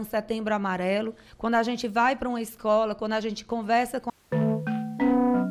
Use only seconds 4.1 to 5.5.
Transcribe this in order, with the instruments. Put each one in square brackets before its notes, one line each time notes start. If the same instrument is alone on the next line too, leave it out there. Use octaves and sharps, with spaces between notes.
[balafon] D#3 [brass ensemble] A3
[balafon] A3
[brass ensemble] B3 [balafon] C#4
[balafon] F#3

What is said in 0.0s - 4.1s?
um setembro amarelo, quando a gente vai para uma escola, quando a gente conversa com